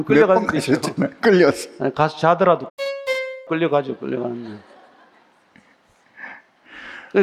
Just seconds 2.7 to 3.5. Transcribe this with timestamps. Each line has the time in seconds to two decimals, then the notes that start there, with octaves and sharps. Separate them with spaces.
2.78 C#5
3.07 C5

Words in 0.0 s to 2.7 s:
끌려가는. 가셨잖아요. 끌려서. 아니, 가서 자더라도